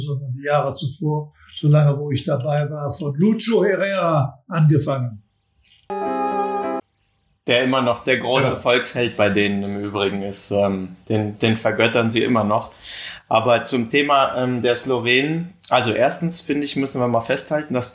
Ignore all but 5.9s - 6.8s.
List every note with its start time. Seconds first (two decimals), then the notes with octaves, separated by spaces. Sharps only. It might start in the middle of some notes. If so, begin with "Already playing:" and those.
Already playing: G3 G#4
6.01 C4 E4
6.31 G3
6.62 C4 E4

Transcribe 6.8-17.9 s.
Der immer noch der große ja. Volksheld bei denen im Übrigen ist. Ähm, den, den vergöttern sie immer noch. Aber zum Thema ähm, der Slowenen, also erstens finde ich, müssen wir mal festhalten, dass